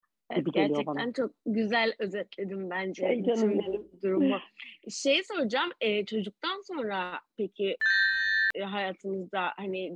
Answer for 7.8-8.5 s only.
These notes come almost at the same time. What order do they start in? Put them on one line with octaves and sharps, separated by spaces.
A6 G6 A#6